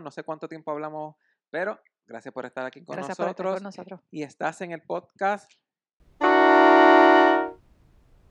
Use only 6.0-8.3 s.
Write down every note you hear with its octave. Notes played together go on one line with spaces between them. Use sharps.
D4 E4 F#4 A#4